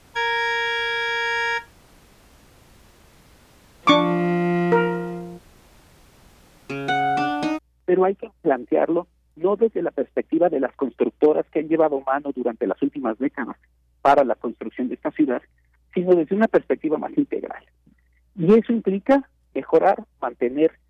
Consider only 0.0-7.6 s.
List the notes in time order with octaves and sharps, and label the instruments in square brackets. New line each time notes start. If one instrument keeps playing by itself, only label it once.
[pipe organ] A#4 G#6
[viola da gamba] F3 [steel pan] D4 C#6 D6
[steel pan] A#4
[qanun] C#3
F#5
D4
D#4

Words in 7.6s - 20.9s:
pero hay que plantearlo no desde la perspectiva de las constructoras que han llevado mano durante las últimas décadas para la construcción de esta ciudad, sino desde una perspectiva más integral. Y eso implica mejorar, mantener